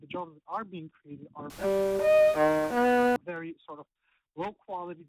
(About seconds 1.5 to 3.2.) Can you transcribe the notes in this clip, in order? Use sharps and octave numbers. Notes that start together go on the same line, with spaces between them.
G3
D#5
D#3
B3